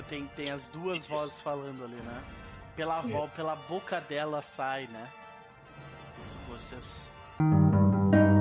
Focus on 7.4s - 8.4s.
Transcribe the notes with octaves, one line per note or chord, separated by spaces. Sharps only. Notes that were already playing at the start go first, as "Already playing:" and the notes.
Already playing: D#3
G2
G2
G2
G2 D#4